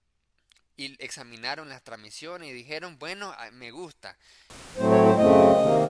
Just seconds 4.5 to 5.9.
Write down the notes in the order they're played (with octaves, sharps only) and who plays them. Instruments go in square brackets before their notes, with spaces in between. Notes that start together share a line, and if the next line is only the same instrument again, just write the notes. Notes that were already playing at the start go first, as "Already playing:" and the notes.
[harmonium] A2 F#3 A3 C4 C5
C#5
C5
F#2 C#3 A3 C4 D#5
C3 D#3 A#3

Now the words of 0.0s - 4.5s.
Y examinaron las transmisiones y dijeron, bueno, ah, me gusta.